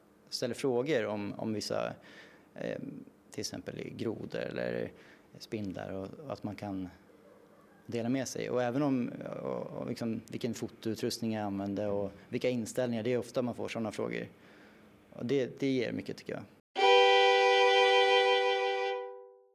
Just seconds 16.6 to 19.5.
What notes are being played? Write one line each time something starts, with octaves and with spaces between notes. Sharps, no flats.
G4 B4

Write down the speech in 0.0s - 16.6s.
ställer frågor om, om vissa, eh, till exempel grodor eller spindlar och, och, att man kan dela med sig. Och även om och, och liksom, vilken fotoutrustning jag använder och vilka inställningar, det är ofta man får sådana frågor. Och det, det ger mycket tycker jag,